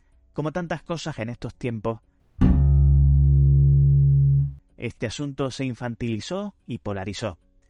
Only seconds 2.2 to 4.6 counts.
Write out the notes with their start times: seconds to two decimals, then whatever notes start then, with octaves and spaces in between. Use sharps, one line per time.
2.41 C#2 C#3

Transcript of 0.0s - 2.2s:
Como tantas cosas en estos tiempos,